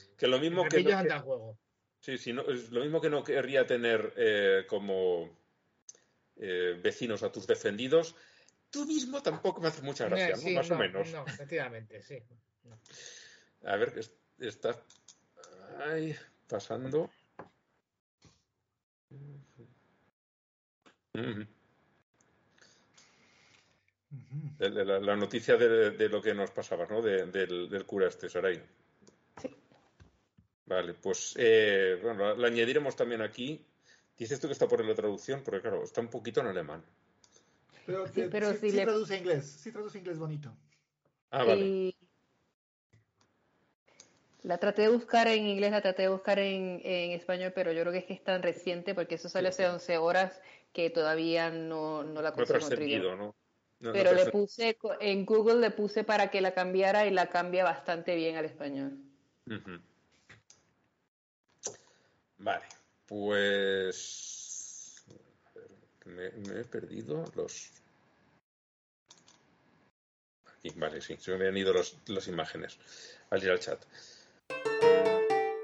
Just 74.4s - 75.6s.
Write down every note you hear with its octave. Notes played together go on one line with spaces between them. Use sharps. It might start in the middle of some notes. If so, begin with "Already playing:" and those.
C5
A4
G2 E3 A3 A#4
A4
G4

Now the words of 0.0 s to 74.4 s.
Que lo mismo que... Lo que... juego. Sí, sí, no, es lo mismo que no querría tener eh, como eh, vecinos a tus defendidos, tú mismo tampoco me hace mucha gracia, sí, ¿no? Más no, o menos. No, efectivamente, sí. No. A ver, está ay, pasando. Mm. La, la, noticia de, de, lo que nos pasaba, ¿no? De, del, del, cura este, Saray. Sí. Vale, pues eh, bueno, la añadiremos también aquí. Dices tú que está por la traducción, porque claro, está un poquito en alemán. Pero, sí, pero sí, si sí le... traduce inglés, sí traduce inglés bonito. Ah, vale. Y... La traté de buscar en inglés, la traté de buscar en, en, español, pero yo creo que es que es tan reciente, porque eso sale hace 11 horas que todavía no, no la consigo no ¿no? No, pero no le puse, en Google le puse para que la cambiara y la cambia bastante bien al español. Uh -huh. Vale, pues me, me, he perdido los. Aquí, vale, sí, se me han ido los, las imágenes al ir al chat.